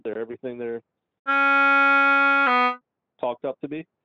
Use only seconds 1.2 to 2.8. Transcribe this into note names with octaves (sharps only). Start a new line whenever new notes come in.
C#4
B3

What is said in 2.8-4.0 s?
talked up to be.